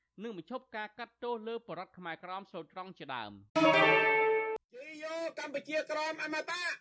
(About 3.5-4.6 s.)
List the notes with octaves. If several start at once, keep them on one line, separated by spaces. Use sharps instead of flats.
D#4
C#5
G4
A4